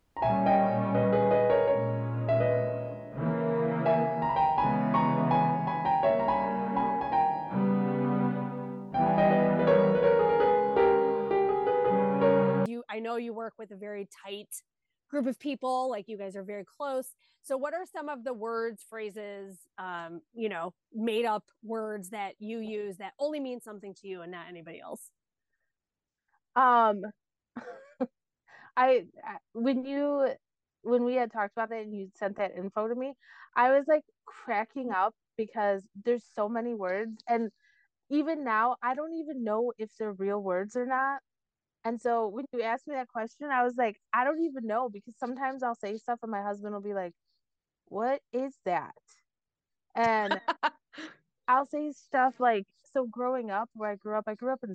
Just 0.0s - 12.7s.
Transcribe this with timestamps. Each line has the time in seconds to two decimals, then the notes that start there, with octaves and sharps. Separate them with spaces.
0.17 A#5
0.22 A#2 G3 C#4 E5 G#5
0.46 D#5 G5
0.94 B4 D#5
1.12 G#4 B4
1.31 B4 D#5
1.50 A#4 C#5
1.67 A#2 G#3 C#4 A#4 C#5
2.29 E5
2.40 B4 D#5
3.13 C#3 E3 A#3
3.86 E5 G#5
4.22 A#5
4.29 B5
4.36 G5 A#5
4.58 C#3 E3 G#3 B3 G#5 B5
4.94 A#5 C#6
5.31 G#5 B5
5.67 G#5 B5
5.85 G5 A#5
6.03 C#3 G3 A#3 C#4 C#5 E5
6.19 A#5
6.28 G#5 B5
6.76 G#5 B5
7.01 G#5
7.12 G5 A#5
7.49 C#3 G3 B3
8.94 E3 G3 B3 G5
9.06 G#5
9.18 D#5 G5
9.30 B4 D#5
9.59 B4
9.67 A#4 C#5
9.95 B4
10.03 A#4 C#5
10.19 G#4
10.29 A#4
10.39 C#3 G#3 C#4 G#4 B4
10.76 G4 A#4
11.31 G4
11.49 G#4
11.67 G#4 B4
11.84 C#3 G3 C#4 G#4 B4
12.21 A#4 C#5